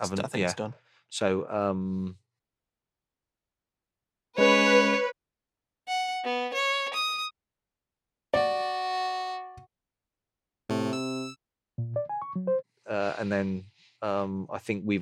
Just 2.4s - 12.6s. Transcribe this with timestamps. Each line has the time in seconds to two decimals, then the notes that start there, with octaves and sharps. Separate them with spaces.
4.38 G#3 C#4 B4 C#5
5.88 F#5
6.24 B3
6.54 C#5
6.94 D#6
8.34 F#4 D5
10.69 A2 C3 A3
10.93 E6
11.78 A#2
11.96 D5
12.09 G#5
12.22 C#6
12.36 F#3
12.47 C5